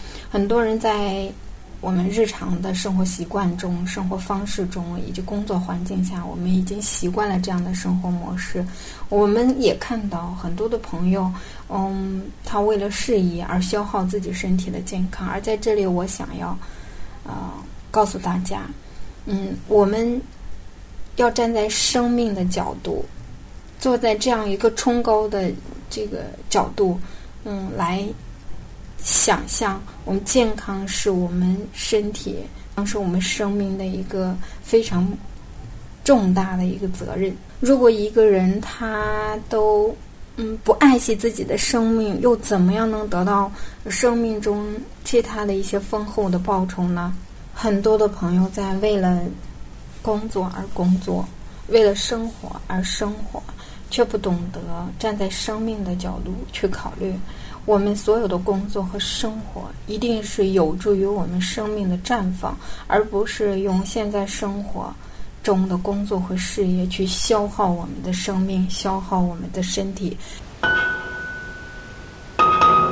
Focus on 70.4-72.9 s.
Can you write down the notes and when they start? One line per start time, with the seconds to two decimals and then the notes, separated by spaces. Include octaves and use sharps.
70.63 F#6
72.39 D#6
72.61 D#6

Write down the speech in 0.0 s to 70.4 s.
很多人在我们日常的生活习惯中、生活方式中以及工作环境下，我们已经习惯了这样的生活模式。我们也看到很多的朋友，嗯，他为了事业而消耗自己身体的健康。而在这里，我想要，呃，告诉大家，嗯，我们要站在生命的角度。坐在这样一个冲高的这个角度，嗯，来想象我们健康是我们身体，是我们生命的一个非常重大的一个责任。如果一个人他都嗯不爱惜自己的生命，又怎么样能得到生命中其他的一些丰厚的报酬呢？很多的朋友在为了工作而工作，为了生活而生活。却不懂得站在生命的角度去考虑，我们所有的工作和生活一定是有助于我们生命的绽放，而不是用现在生活中的工作和事业去消耗我们的生命、消耗我们的身体，